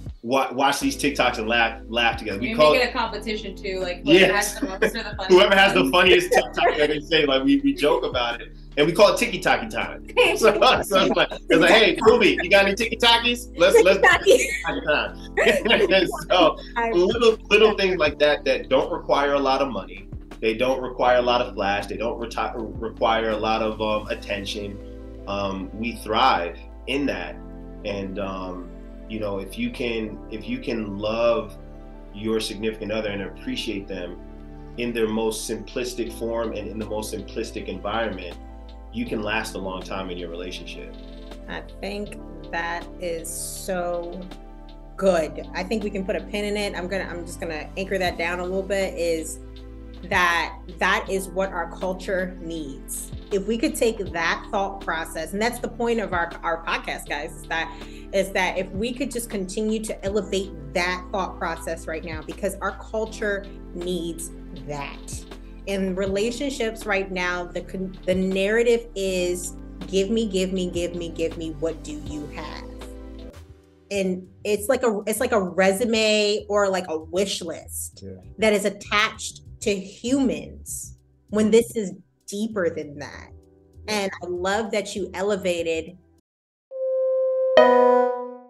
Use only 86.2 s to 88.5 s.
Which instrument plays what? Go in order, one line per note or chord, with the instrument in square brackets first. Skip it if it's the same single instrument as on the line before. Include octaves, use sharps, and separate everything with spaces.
[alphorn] C5
[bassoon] B3 [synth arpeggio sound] D#5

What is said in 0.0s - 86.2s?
wa- watch these TikToks and laugh laugh together. We We call make it a competition too, like whoever Yes. has the whoever has the funniest TikTok that they say. Like we, we joke about it, and we call it Tiki Taki time. So, so it's like, it's like, hey, Ruby, you got any Tiki Takis? Let's let's Tiki time. so little little things like that that don't require a lot of money. They don't require a lot of flash. They don't reti- require a lot of um, attention. Um, we thrive in that, and um, you know, if you can if you can love your significant other and appreciate them in their most simplistic form and in the most simplistic environment, you can last a long time in your relationship. I think that is so good. I think we can put a pin in it. I'm gonna I'm just gonna anchor that down a little bit is that that is what our culture needs. If we could take that thought process, and that's the point of our, our podcast, guys, is that is that if we could just continue to elevate that thought process right now, because our culture needs that. In relationships right now, the the narrative is give me, give me, give me, give me. What do you have? and it's like a it's like a resume or like a wish list yeah. that is attached to humans when this is deeper than that. And i love that you elevated